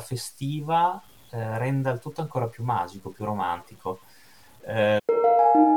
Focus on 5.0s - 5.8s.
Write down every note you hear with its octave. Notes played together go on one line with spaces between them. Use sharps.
A#4
F5
G#5
D#4